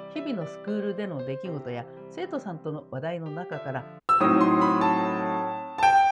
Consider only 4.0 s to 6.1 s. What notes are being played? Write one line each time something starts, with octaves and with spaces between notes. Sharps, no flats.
E6
A2 F#3 C4 D#4 D#6
C6
B5
A5
A5
G5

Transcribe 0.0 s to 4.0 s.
日々のスクールでの出来事や生徒さんとの話題の中から